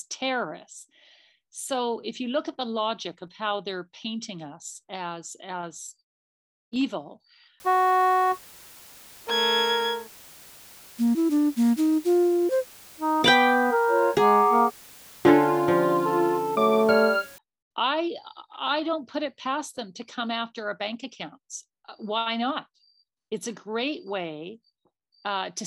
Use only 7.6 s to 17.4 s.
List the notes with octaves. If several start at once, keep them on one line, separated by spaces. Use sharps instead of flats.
F#4
A3 A#4 G#6
A#3
E4
D4
A#3
D#4
F4
C5
D#4
B3 G5 B5 D6
A#4
F4 C#5
G#3 G#4 F#5 A#5 D6
A#3
D3 C#4 F4 A4
F3 G3
A4
F#3 A3 D6
G3 C#5 F6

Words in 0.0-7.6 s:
terrorists. So if you look at the logic of how they're painting us as, as evil,